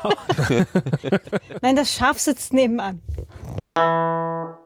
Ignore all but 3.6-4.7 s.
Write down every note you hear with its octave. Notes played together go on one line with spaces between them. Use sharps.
E3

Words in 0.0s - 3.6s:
Nein, das Schaf sitzt nebenan.